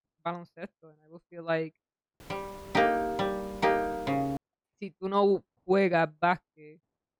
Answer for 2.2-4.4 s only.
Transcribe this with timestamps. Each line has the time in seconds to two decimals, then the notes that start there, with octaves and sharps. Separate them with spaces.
2.30 G3
2.75 A#3 D#4 G4
3.19 G3
3.62 A#3 D#4 G4
4.07 C#3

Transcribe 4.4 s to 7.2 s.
si tú no juegas básquet,